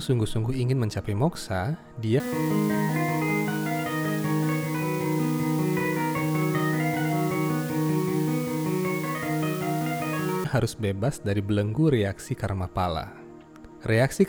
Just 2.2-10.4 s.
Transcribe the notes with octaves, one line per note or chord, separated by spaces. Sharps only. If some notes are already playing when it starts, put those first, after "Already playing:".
Already playing: B3
D#3
G#3
D#3 D#4
B3
F4
D#3
G#4
G#3
D#3 F#5
B3 F5
F5
D#3 D#5
G#3 D#5
D#3 C#5
B3
C#5
D#3
B4
F#3
D#3
B3
D#3
F#3
D#3 B4
B3 A#4
D#3 C#5
F#3 C#5
D#3 D#5
B3
F5
D#3 F#5
F5
F#3
D#3 C#5
B3
D#3
F#3
D#3
B3
D#3
F#3
D#3 C#5
B3 C#5
D#5
D#3 F5
F#3 D#5
D#3 F5
B3
F5
D#3 D#5
C#5
F#3
A#4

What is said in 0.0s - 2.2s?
sungguh-sungguh ingin mencapai moksa, dia